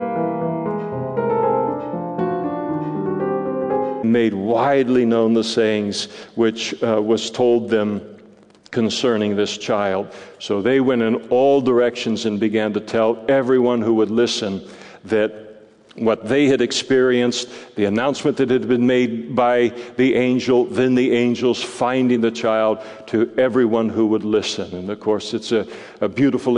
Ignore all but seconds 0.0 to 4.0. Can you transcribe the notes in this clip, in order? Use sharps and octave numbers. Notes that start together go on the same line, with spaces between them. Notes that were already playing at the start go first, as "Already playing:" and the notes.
Already playing: G3 A#3 B4
E3
E3
G#3
C3
G#3 A#4
A4
C4 G#4
D4
F3
F3 F#4
D4
D#3
G3
F#4
C4 G4
C4
G4
C4 G#4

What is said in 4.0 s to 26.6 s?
made widely known the sayings which was told them concerning this child. So they went in all directions and began to tell everyone who would listen that what they had experienced, the announcement that had been made by the angel, then the angels finding the child to everyone who would listen. And of course, it's a, a beautiful